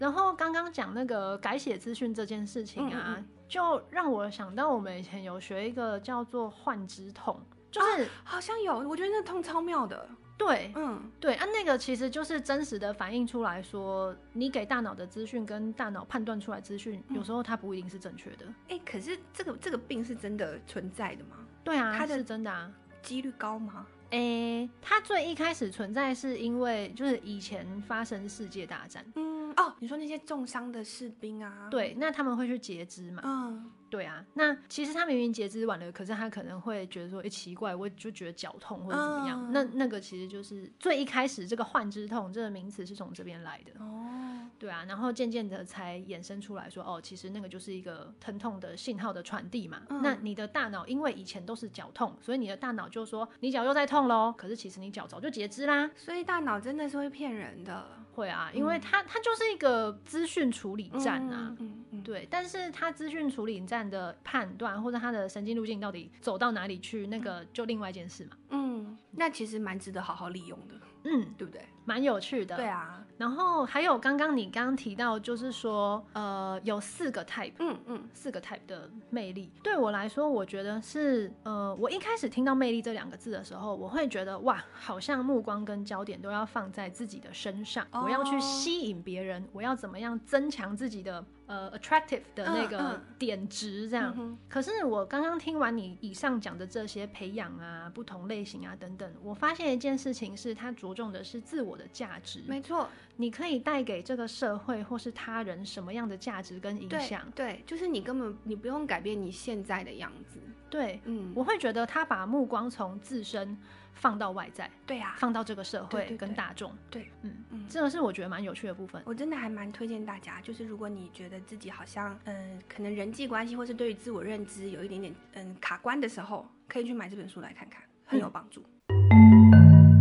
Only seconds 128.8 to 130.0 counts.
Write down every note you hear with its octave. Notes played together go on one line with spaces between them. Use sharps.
G2
A3
G2
D#3
G2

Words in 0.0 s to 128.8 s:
然后刚刚讲那个改写资讯这件事情啊，嗯嗯就让我想到我们以前有学一个叫做幻肢痛，就是、啊、好像有，我觉得那痛超妙的。对，嗯，对啊，那个其实就是真实的反映出来说，你给大脑的资讯跟大脑判断出来资讯，有时候它不一定是正确的。哎、嗯，可是这个这个病是真的存在的吗？对啊，它是真的啊，几率高吗？哎，它最一开始存在是因为就是以前发生世界大战，嗯，哦，你说那些重伤的士兵啊，对，那他们会去截肢嘛，嗯。对啊，那其实他明明截肢完了，可是他可能会觉得说，哎，奇怪，我就觉得脚痛或者怎么样。嗯、那那个其实就是最一开始这个幻肢痛这个名词是从这边来的。哦，对啊，然后渐渐的才衍生出来说，哦，其实那个就是一个疼痛的信号的传递嘛。嗯、那你的大脑因为以前都是脚痛，所以你的大脑就说你脚又在痛喽。可是其实你脚早就截肢啦。所以大脑真的是会骗人的。会啊，因为它它就是一个资讯处理站啊。嗯嗯嗯、对，但是它资讯处理站的判断或者他的神经路径到底走到哪里去，那个就另外一件事嘛。嗯，那其实蛮值得好好利用的。嗯，对不对？蛮有趣的。对啊。然后还有刚刚你刚刚提到，就是说，呃，有四个 type，嗯嗯，四个 type 的魅力。对我来说，我觉得是，呃，我一开始听到“魅力”这两个字的时候，我会觉得哇，好像目光跟焦点都要放在自己的身上，哦、我要去吸引别人，我要怎么样增强自己的。呃，attractive 的那个点值这样，嗯嗯、可是我刚刚听完你以上讲的这些培养啊、不同类型啊等等，我发现一件事情是，它着重的是自我的价值。没错，你可以带给这个社会或是他人什么样的价值跟影响？对，就是你根本你不用改变你现在的样子。对，嗯，我会觉得他把目光从自身放到外在，对呀、啊，放到这个社会跟大众。对，对，对，对，嗯嗯，这个是我觉得蛮有趣的部分。我真的还蛮推荐大家，就是如果你觉得自己好像嗯、呃，可能人际关系或是对于自我认知有一点点嗯卡关的时候，可以去买这本书来看看，很有帮助。